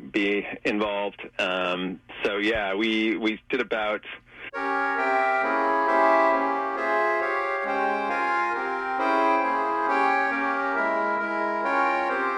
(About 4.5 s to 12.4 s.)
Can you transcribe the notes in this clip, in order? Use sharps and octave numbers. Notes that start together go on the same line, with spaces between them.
C#4 G4 A#4 C#5
C4 G4 A#4 E5 G5
A#3 C#4 E4 G#4
C#4 E4 G4 C5 E5
A#3 C#4 G4
F4 G#4 C5 E5
G4 C#5 F5
G#3 C#4 G4 C5 G5
F4 A#4 F5 G#5
C4 G4 A#4
C#4 E4 G#4 C5 G5
A#3 E4 G#4 C5
C#4 G4 C#5 G5
A#3 C#4 G4 A#4
G#3 E4 A#4 E5
G#3 E4 A#4
C#4 F4 A#4 C#5 G5
C4 G4 C5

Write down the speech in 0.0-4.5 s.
be involved. Um, so yeah, we we did about